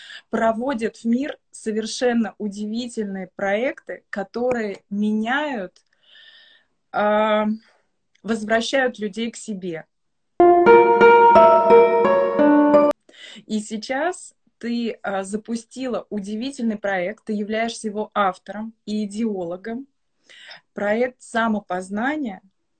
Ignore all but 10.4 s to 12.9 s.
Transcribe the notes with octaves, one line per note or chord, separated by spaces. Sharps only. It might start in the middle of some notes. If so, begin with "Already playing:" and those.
Already playing: F4
A#4
A#4
E5
A#4
C#5
D4
D5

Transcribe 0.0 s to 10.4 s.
проводит в мир совершенно удивительные проекты, которые меняют, э, возвращают людей к себе.